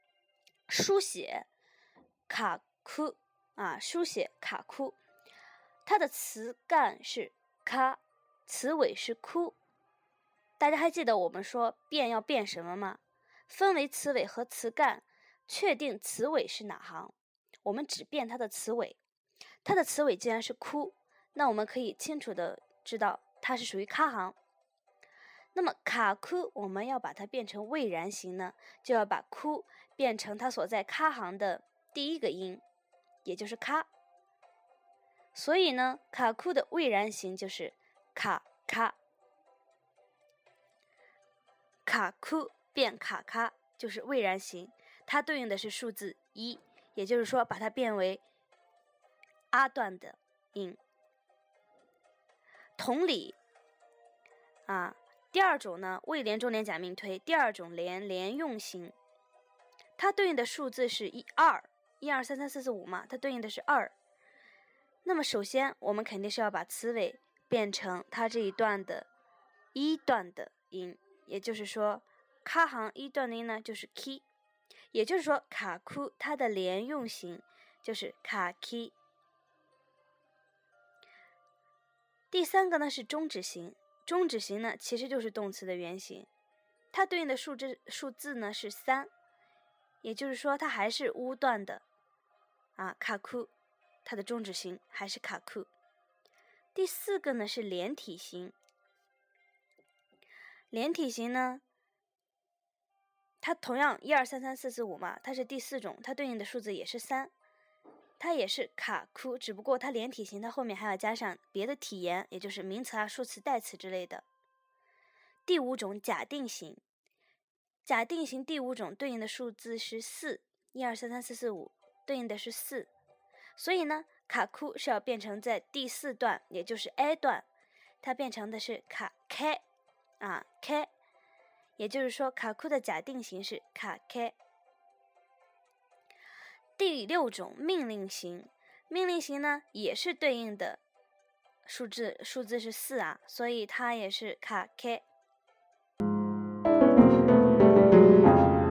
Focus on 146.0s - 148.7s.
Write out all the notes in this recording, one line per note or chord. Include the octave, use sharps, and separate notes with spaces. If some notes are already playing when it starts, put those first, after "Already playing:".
Already playing: G#2 F3
D4 E4
B3 C#4
E2 B2 F#3 A#3 C4
A3 B3
G3 A3
G3
F#3 G#3
F2 C#3 F3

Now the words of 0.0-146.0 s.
书写卡库啊，书写卡库，它的词干是卡，词尾是库，大家还记得我们说变要变什么吗？分为词尾和词干，确定词尾是哪行，我们只变它的词尾。它的词尾既然是哭，那我们可以清楚的知道它是属于卡行。那么卡哭，我们要把它变成未然形呢，就要把哭变成它所在卡行的第一个音，也就是卡。所以呢，卡哭的未然形就是卡卡。卡哭变卡卡就是未然形，它对应的是数字一，也就是说把它变为阿段的音。同理，啊。第二种呢，未连中连假命推。第二种连连用型，它对应的数字是一二一二三三四四五嘛，它对应的是二。那么首先，我们肯定是要把词尾变成它这一段的一段的音，也就是说，卡行一段的音呢就是 k，也就是说卡库它的连用型 就是卡 k。第三个呢是终止型。终止型呢，其实就是动词的原形，它对应的数字数字呢是三，也就是说它还是乌段的啊卡库，它的终止型还是卡库。第四个呢是连体型，连体型呢，它同样一二三三四四五嘛，它是第四种，它对应的数字也是三。它也是卡库，只不过它连体型，它后面还要加上别的体言，也就是名词啊、数词、代词之类的。第五种假定型，假定型第五种对应的数字是四，一二三三四四五，对应的是四。所以呢，卡库是要变成在第四段，也就是 A 段，它变成的是卡开啊开，也就是说卡库的假定型是卡 k。第六种命令型，命令型呢也是对应的 数字，数字是四啊，所以它也是卡 k。